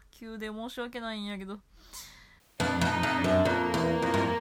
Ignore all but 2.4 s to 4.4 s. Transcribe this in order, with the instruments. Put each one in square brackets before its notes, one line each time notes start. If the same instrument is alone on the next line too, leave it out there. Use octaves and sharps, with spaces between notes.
[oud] F2 [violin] D4
[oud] F2
[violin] D#4
[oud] F2
[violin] D4
[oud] F#2
[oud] F2 [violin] A#3
[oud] E2
[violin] A#3
[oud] F2
G2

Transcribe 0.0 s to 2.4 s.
急で申し訳ないんやけど。